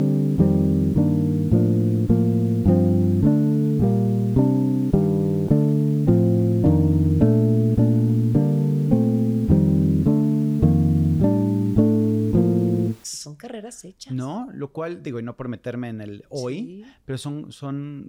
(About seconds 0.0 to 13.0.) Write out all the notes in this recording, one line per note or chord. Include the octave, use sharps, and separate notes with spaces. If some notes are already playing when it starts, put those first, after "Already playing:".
Already playing: D3 G3 C4
F2 D#3 G3 C4
G2 D#3 A#3 D4
A2 F3 A#3 D4
A2 F3 A#3
G2 F3 C4
D3 A3 D4
A#2 G3 A#3
C3 G3 D4
G2 D#3 G3
D3 A3 D4
A2 F3 C4
F2 D#3 A#3 D4
A#2 A3 D4
A#2 A3 D4
D3 G3 A#3 D4
A#2 A3 C4
F2 D#3 G3 C4
D3 A3 D4
F2 D#3 A#3
A2 G3 D4
A2 A3 D4
A2 F3 A#3